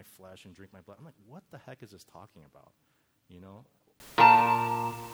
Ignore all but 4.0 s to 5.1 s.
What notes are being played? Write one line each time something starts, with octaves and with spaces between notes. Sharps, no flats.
A#2 A#4 A5